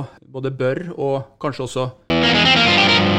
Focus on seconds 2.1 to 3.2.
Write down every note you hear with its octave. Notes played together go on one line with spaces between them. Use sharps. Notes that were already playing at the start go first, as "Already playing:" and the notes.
Already playing: E2 E3
A#3
G#3
C4
A#3
G2 F3 F4
G4
A#4